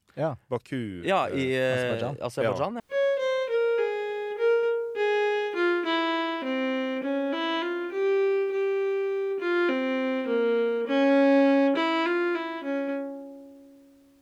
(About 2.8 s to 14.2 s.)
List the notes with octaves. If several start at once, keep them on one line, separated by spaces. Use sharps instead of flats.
C#5
C5
A#4
G#4
A#4
G#4
F4
E4
C4
C#4
E4
F4
G4
G4
F4
C4
A#3
C#4
E4
F4
E4
C#4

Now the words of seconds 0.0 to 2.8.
Ja. Baku. Ja, i eh, eh, Aserbajdsjan.